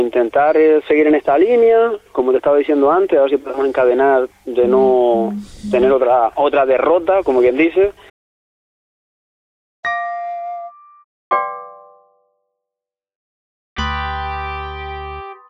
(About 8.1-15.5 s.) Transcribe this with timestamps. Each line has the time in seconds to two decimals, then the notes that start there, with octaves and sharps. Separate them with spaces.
9.85 F5 D6 A#6
11.31 B4 D5 F5 G5 C6 D6
13.78 D2 G4 B4 C6 D#6 A6